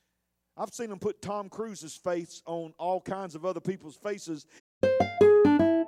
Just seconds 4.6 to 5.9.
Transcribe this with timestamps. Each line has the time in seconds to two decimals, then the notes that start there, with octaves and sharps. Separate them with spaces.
4.83 C5
5.00 F5
5.21 G#4
5.45 D4
5.59 E4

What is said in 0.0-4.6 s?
I've seen them put Tom Cruise's face on all kinds of other people's faces,